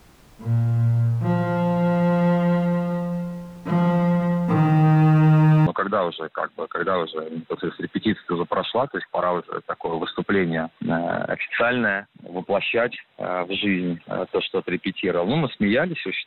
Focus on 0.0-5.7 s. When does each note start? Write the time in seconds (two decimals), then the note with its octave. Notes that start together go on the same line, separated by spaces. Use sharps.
0.41 A#2
1.23 F3
3.66 F3
4.49 D#3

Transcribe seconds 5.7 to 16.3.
ну когда уже, как бы, когда уже, то есть репетиция уже прошла, то есть пора уже такое выступление э, официальное воплощать э, в жизнь э, то, что отрепетировал. Ну, мы смеялись, очень